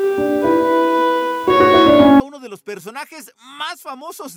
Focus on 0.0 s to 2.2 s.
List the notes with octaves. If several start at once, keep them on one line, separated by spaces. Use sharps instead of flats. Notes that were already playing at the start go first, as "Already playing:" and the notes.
Already playing: G4
D4
E4 B4
F#4 C#5
F#4
E4
D4
C#4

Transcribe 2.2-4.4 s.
a uno de los personajes más famosos